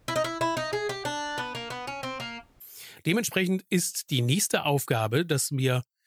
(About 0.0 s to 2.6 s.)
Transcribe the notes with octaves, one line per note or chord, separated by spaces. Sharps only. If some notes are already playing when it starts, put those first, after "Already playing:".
E4
D#4
E4
E4
D#4
G#4
G4
D4
B3
A#3
B3
C#4
C4
A#3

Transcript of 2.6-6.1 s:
Dementsprechend ist die nächste Aufgabe, dass wir